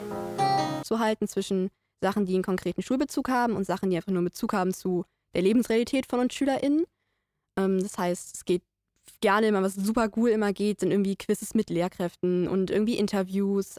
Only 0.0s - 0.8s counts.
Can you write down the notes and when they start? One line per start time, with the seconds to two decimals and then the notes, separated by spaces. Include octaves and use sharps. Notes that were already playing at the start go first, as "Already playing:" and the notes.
Already playing: A#2 G#3
0.11 F2
0.38 C#3 G4
0.58 D#4
0.66 C#3